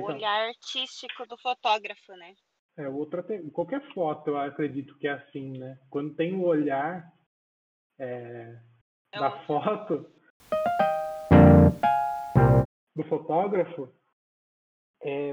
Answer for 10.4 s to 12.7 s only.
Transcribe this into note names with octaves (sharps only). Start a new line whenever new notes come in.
D#5
F5
D#5 G5
F2 D3 G3 A#3 D4
F5 G#5
C2 A#2 G3 C4